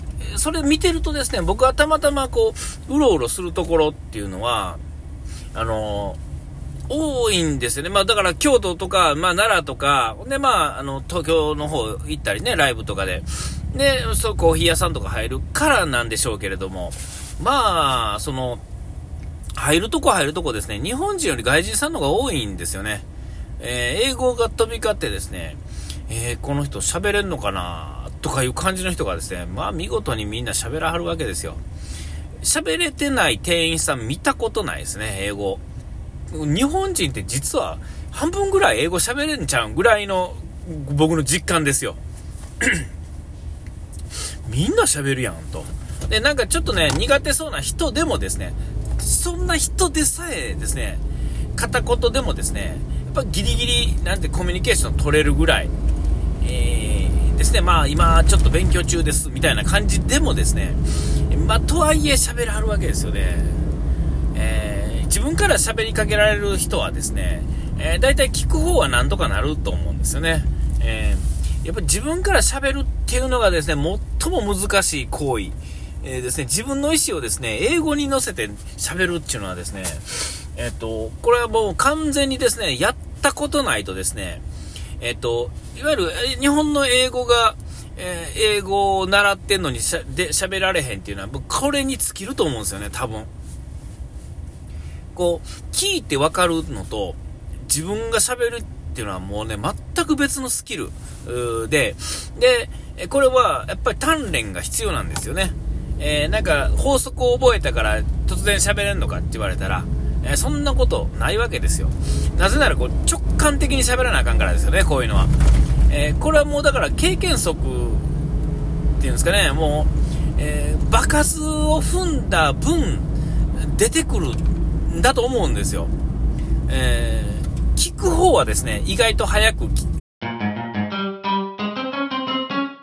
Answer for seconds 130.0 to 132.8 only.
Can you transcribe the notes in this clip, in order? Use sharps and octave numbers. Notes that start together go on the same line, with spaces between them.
A#2
G#2
A#2
G#2
G3
G3
G#3
C4
C#4
C4
C4
C#4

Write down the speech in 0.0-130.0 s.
それ見てるとですね、僕はたまたまこう、うろうろするところっていうのは、あの、多いんですよね。まあだから京都とか、まあ奈良とか、でまああの東京の方行ったりね、ライブとかで。で、そうコーヒー屋さんとか入るからなんでしょうけれども、まあ、その、入るとこ入るとこですね、日本人より外人さんの方が多いんですよね。えー、英語が飛び交ってですね、えー、この人喋れんのかなとかいう感じの人がですね、まあ見事にみんな喋らはるわけですよ。喋れてない店員さん見たことないですね、英語。日本人って実は半分ぐらい英語喋れんちゃうぐらいの僕の実感ですよ。みんな喋るやんと。で、なんかちょっとね、苦手そうな人でもですね、そんな人でさえですね、片言でもですね、やっぱギリギリ、なんてコミュニケーション取れるぐらい、えー、ですね、まあ今ちょっと勉強中です、みたいな感じでもですね、まあとはいえ喋らはるわけですよね。えー、自分から喋りかけられる人はですね、えー、大体聞く方はなんとかなると思うんですよね。えー、やっぱり自分から喋るっていうのがですね、最も難しい行為。えー、ですね、自分の意思をですね、英語に乗せて喋るっていうのはですね、えっ、と、これはもう完全にですね、やったことないとですね、えっ、と、いわゆる日本の英語が、えー、英語を習ってんのにしゃで喋られへんっていうのは、僕これに尽きると思うんですよね、多分。こう、聞いてわかるのと、自分が喋るっていうのはもうね、全く別のスキルで、で、これはやっぱり鍛錬が必要なんですよね。えー、なんか法則を覚えたから突然喋れんのかって言われたら、えー、そんなことないわけですよ。なぜならこう直感的に喋らなあかんからですよね、こういうのは。えー、これはもうだから経験則っていうんですかね、もう、えー、場数を踏んだ分出てくるんだと思うんですよ。えー、聞く方はですね、意外と早く